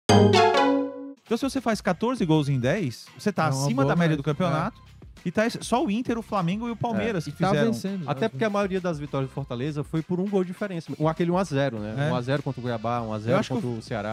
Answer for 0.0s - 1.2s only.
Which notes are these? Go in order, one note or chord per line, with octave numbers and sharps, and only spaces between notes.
G#2 G3 G#3 A#3 G#4 G6
F#4 A4 F5 G#5
C#4 B4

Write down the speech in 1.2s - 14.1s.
Então, se você faz 14 gols em 10, você tá É uma acima boa da média do campeonato E tá só o Inter, o Flamengo e o Palmeiras E que tá fizeram. vencendo. Até porque a maioria das vitórias do Fortaleza foi por um gol de diferença. Um, aquele 1x0, né? É. 1x0 contra o Cuiabá, Eu 1x0 acho que contra o Ceará.